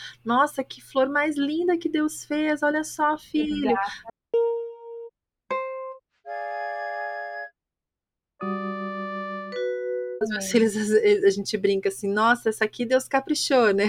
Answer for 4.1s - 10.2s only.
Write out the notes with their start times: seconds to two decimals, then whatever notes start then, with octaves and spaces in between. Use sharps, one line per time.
4.34 A#4
5.50 C5
6.25 G#4 D5 F5 G#6
8.41 G3 F#4 D5 D#6
9.52 F#4 B4